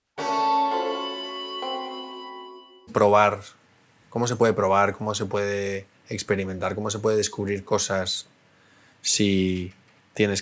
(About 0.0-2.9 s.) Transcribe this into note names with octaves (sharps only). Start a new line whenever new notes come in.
A3 C#4 F#4 A#4 D5 A5
F4 F#4 A4 C5 B5
C4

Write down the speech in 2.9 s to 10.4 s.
probar? ¿Cómo se puede probar? ¿Cómo se puede experimentar? ¿Cómo se puede descubrir cosas si tienes